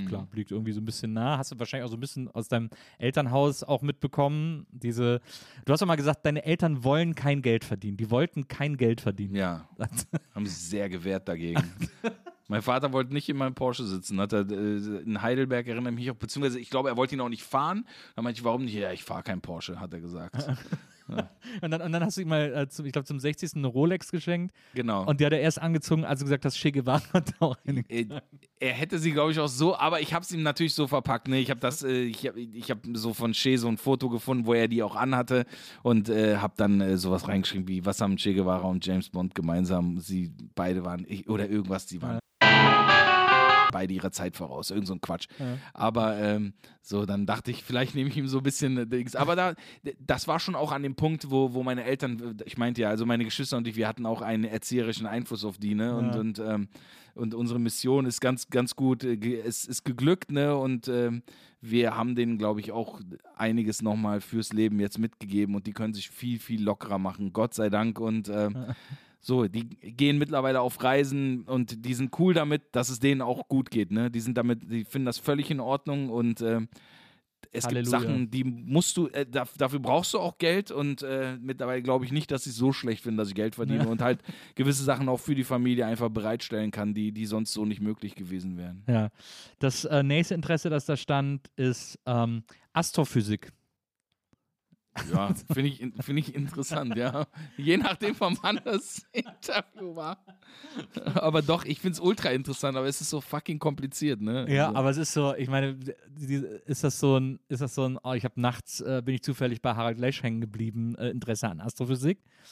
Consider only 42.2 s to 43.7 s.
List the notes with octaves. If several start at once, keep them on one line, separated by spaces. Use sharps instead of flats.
C#2 C#3 A3 E4 G5 B5
G#4
G4 D5 G#5
F#4
G4 C5
G#4